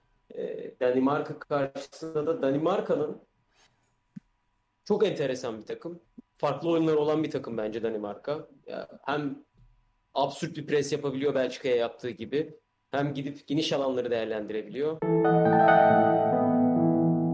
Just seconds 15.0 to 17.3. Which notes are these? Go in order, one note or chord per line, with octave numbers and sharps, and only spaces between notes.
E3 A4
D#5 F#5
A2 G5
A5
E5 G5
D#5 F#5
A2
B3
E3